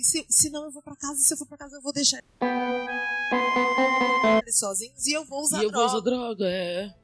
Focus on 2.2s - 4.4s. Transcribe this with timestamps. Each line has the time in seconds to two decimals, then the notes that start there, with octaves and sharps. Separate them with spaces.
2.42 B3 G5
2.87 G#5
3.32 B3 C6
3.56 B3
3.78 C4
4.01 B3
4.24 A3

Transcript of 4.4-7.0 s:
eles sozinhos e eu vou usar e eu droga. vou usar droga, é.